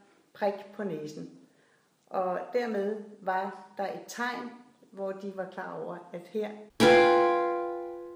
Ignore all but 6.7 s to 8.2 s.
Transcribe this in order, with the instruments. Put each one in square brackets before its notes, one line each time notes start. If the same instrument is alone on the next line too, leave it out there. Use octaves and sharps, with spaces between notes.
[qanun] F4 B4 G5 G#5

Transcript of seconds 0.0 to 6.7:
prik på næsen. Og dermed var der et tegn, hvor de var klar over, at her